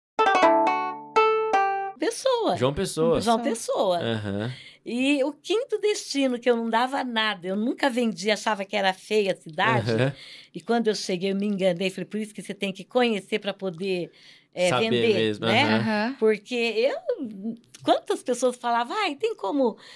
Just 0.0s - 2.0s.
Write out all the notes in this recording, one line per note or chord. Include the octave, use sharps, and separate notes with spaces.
A4
G4
F#4
D3 A3 E4
F#4
A4
G4